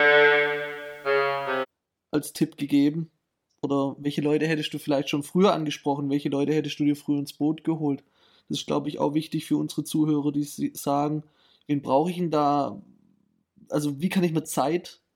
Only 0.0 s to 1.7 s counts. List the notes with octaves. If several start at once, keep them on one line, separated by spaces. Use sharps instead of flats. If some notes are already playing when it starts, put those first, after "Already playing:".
Already playing: D3
C#3
C3